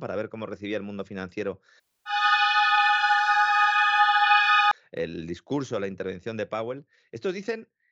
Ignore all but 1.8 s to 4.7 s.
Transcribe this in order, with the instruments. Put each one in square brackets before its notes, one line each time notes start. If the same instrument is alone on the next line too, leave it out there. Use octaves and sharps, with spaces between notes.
[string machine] G#5 D#6 F#6 A6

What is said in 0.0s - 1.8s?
Para ver cómo recibía el mundo financiero